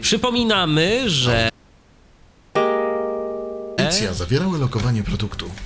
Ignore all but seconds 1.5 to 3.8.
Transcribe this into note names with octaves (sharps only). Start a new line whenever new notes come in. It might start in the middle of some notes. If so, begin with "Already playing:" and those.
G#3 A#3 G4 A#4 D#5 D6